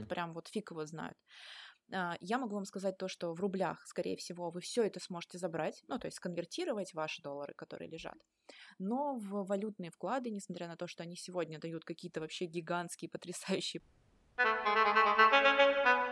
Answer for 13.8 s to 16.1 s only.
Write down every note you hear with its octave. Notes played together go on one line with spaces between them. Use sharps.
B3
A3
G#3
A3
G#3
A3
G#3
A3
C#4
C#4
C#4
B3